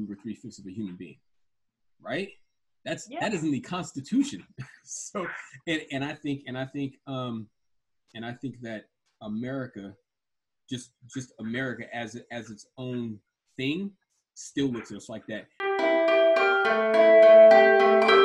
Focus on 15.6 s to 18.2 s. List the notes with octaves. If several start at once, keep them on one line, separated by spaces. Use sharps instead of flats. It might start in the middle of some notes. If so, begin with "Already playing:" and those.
Already playing: G4
E4
G4
G4 F6
A3
E4
A3
G4
A3
D6
G4 E6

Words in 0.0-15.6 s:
We were three fifths of a human being, right? That's Yeah. that is in the Constitution. so, and and I think and I think um, and I think that America, just just America as it- as its own thing, still looks at us like that.